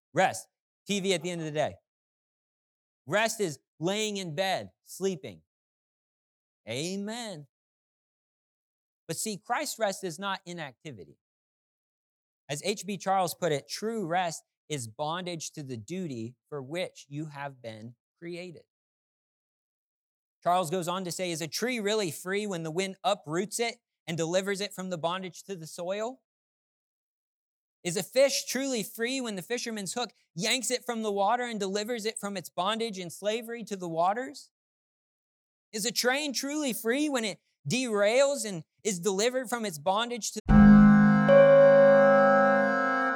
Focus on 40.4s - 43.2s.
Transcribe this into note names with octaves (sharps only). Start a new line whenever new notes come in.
D#3 G#3 A#3 C4 F#5
C#5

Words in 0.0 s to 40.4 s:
Rest, TV at the end of the day. Rest is laying in bed, sleeping. Amen. But see, Christ's rest is not inactivity. As H.B. Charles put it, true rest is bondage to the duty for which you have been created. Charles goes on to say, is a tree really free when the wind uproots it and delivers it from the bondage to the soil? Is a fish truly free when the fisherman's hook yanks it from the water and delivers it from its bondage and slavery to the waters? Is a train truly free when it derails and is delivered from its bondage to